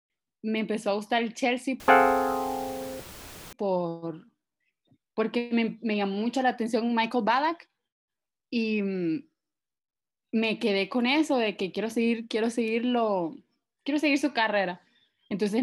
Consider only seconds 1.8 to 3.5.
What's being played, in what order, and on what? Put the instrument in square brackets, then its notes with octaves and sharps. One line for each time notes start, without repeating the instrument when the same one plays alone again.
[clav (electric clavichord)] C4 G#4 A4 F5 F#5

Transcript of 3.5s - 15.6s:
por, porque me, me llamó mucho la atención Michael Ballack y mm, me quedé con eso de que quiero seguir, quiero seguirlo, quiero seguir su carrera. Entonces